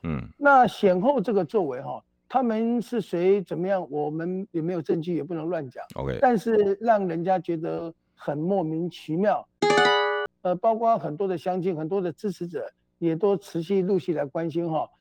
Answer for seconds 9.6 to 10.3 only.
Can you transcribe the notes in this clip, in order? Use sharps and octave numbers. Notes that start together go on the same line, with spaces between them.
G#4
D5
F#5
B5